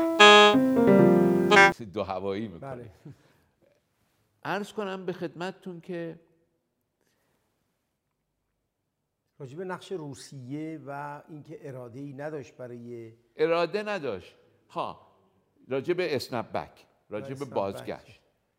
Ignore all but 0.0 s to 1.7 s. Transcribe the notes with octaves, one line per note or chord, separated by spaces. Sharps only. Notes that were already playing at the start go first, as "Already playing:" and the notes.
Already playing: E4
G#3
C4
A#3
G3
F3
G#3
G3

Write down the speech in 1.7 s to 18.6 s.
دو هوایی می‌کنه. بله. عرض کنم به خدمتتون که راجب نقش روسیه و اینکه اراده ای نداشت برای اراده نداشت. ها راجع به اسنپ بک اسنپ بازگشت.